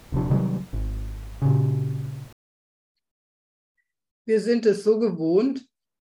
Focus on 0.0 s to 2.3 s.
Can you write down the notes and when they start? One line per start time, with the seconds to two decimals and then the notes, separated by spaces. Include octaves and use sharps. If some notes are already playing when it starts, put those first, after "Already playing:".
0.12 D#1 C3 F3 D4
0.30 C3 D#3 F#3 G3
0.73 G#1
1.42 A#2 C#3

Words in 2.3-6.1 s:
Wir sind es so gewohnt,